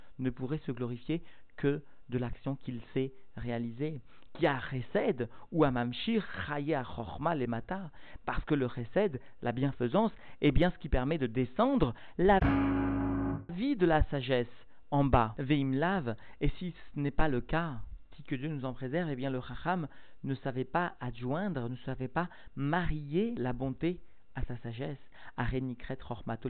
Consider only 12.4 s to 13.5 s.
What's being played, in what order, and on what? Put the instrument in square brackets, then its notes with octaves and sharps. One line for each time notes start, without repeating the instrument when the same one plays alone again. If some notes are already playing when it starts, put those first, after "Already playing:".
[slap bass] G#1 F#2 C#4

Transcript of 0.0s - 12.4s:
ne pourrait se glorifier que de l'action qu'il sait réaliser? Qui a chesed ou a mamshir chaya chorma lemata. Parce que le chesed, la bienfaisance, est bien ce qui permet de descendre la